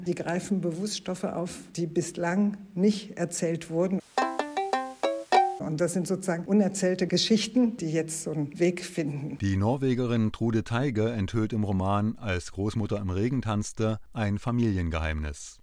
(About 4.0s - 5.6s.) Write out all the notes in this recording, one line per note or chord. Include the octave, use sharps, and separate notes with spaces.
C4 E4
D4
G4
C4
E4 C#5
F#4 A#4 G5